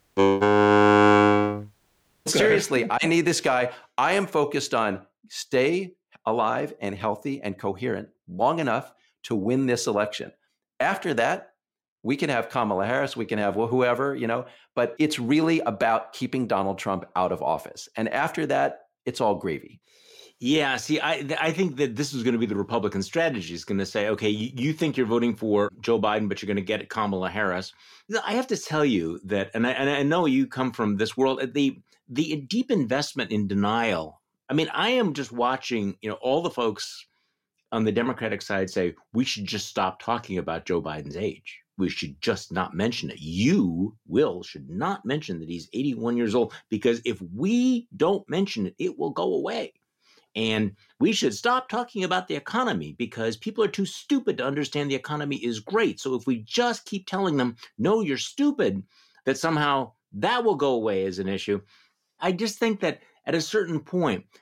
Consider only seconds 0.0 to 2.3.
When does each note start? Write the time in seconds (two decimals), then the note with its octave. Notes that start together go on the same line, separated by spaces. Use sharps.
0.18 G2
0.42 G#2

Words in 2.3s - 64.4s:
seriously, I need this guy. I am focused on stay alive and healthy and coherent long enough to win this election. After that, we can have Kamala Harris, we can have well, whoever, you know, but it's really about keeping Donald Trump out of office. And after that, it's all gravy. Yeah, see, I I think that this is going to be the Republican strategy. Is going to say, okay, you, you, think you're voting for Joe Biden, but you're going to get Kamala Harris. I have to tell you that, and I, and I know you come from this world. Uh, the the deep investment in denial. I mean, I am just watching. You know, all the folks on the Democratic side say we should just stop talking about Joe Biden's age. We should just not mention it. You, Will, should not mention that he's 81 years old because if we don't mention it, it will go away. And we should stop talking about the economy because people are too stupid to understand the economy is great. So if we just keep telling them, no, you're stupid, that somehow that will go away as an issue. I just think that at a certain point,